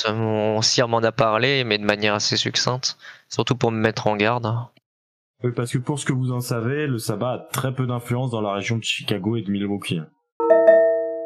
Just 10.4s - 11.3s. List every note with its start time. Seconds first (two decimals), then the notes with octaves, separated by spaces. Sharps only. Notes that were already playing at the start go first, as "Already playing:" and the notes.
Already playing: E4 A#4
10.50 E5
10.67 E5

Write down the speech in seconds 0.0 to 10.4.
Mon sire m'en a parlé, mais de manière assez succincte, surtout pour me mettre en garde. Oui, parce que pour ce que vous en savez, le sabbat a très peu d'influence dans la région de Chicago et de Milwaukee.